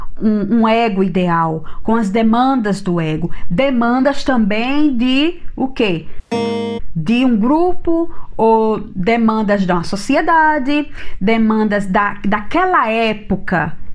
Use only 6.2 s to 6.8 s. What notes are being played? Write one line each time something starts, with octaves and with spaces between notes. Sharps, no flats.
G#2 A#3